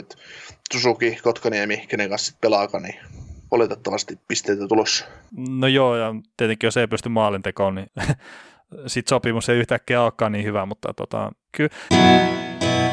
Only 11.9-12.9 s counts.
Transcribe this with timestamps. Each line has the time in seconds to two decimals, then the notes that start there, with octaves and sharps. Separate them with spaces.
11.91 B2 F#3 B3 E4
12.61 B2 F#3 B3 E4